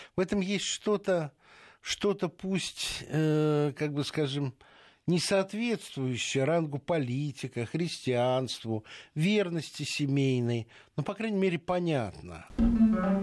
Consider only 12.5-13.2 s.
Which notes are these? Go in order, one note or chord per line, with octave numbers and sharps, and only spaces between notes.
A#3
A3
F#3
G3